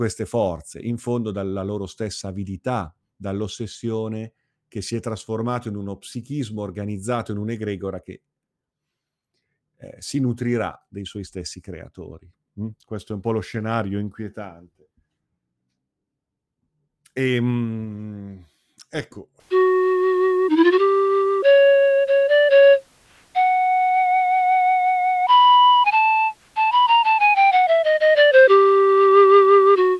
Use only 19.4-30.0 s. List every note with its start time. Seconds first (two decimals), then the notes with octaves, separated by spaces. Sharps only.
19.51 F#4
20.49 D#4
20.56 E4
20.64 F4
20.71 F#4
20.79 G4
21.43 C#5
22.08 C#5
22.29 D5
22.50 C#5
23.35 F#5
25.28 B5
25.85 G#5
25.92 A5
26.56 A5
26.72 B5
26.88 A#5
27.04 A5
27.20 G#5
27.36 G5
27.52 F#5
27.68 E5
27.84 D#5
28.00 D#5
28.16 D5
28.33 C5
28.49 G4
29.77 F#4